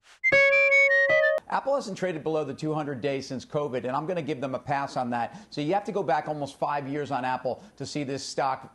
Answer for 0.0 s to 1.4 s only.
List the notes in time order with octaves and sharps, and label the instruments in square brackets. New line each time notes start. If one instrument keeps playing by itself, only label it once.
[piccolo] C7
[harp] C#5 [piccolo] C#7
[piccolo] D7
C#7
A#6
[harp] D#5 [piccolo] B6
[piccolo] A6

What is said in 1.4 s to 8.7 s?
Apple hasn't traded below the 200 days since COVID, and I'm going to give them a pass on that. So you have to go back almost five years on Apple to see this stock